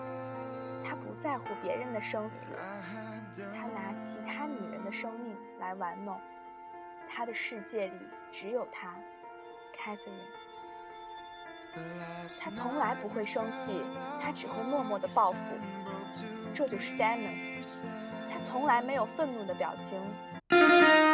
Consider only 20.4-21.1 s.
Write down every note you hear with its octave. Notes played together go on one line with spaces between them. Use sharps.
F4
D#4
F4
D#4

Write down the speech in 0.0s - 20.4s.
他不在乎别人的生死，他拿其他女人生命来玩弄。他的世界里只有他，Catherine。他从来不会生气，他只会默默的报复。这就是 Damon。他从来没有愤怒的表情，